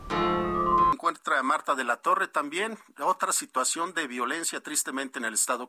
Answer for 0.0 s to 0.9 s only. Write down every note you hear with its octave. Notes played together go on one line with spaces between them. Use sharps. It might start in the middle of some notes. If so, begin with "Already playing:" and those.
Already playing: D6
G#2 F3 A3
D#6
D6
C6
E3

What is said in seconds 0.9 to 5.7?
encuentra Marta de la Torre también. Otra situación de violencia tristemente en el estado.